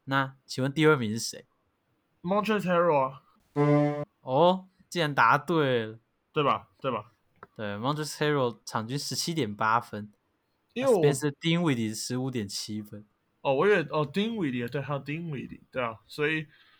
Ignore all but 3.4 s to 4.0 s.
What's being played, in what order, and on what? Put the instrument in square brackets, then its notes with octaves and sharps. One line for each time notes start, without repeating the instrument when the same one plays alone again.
[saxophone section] D3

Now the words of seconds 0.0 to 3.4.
那请问第二名是谁？Montrezl Harrell 啊，